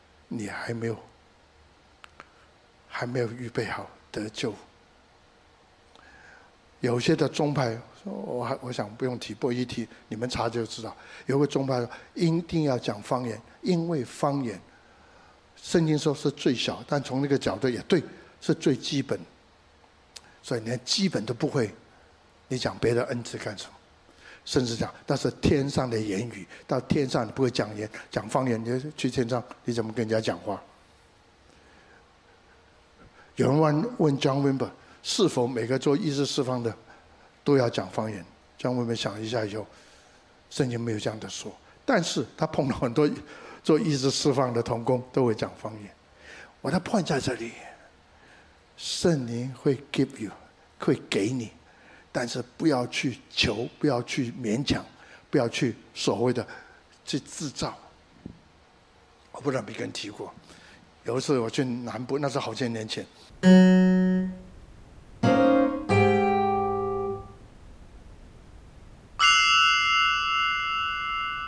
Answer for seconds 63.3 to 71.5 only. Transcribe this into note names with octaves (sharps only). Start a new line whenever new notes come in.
F#3
A#3 C#4 D#4 A4 C5
G#2 G4 G5
D6 E6 F#6 C7 F7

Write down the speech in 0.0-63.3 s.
你还没有，还没有预备好得救。有些的宗派，我还我想不用提，不一提，你们查就知道。有个宗派说一定要讲方言，因为方言。圣经说是最小，但从那个角度也对，是最基本。所以连基本都不会，你讲别的恩赐干什么？甚至讲那是天上的言语，到天上你不会讲言，讲方言，你去天上你怎么跟人家讲话？有人问问 John Wimber 是否每个做意识释放的都要讲方言？John Wimber 想一下以后，圣经没有这样的说，但是他碰到很多。做意识释放的同工都会讲方言，我的 point 在这里，圣灵会 give you，会给你，但是不要去求，不要去勉强，不要去所谓的去制造。我不知道没跟人提过，有一次我去南部，那是好些年前，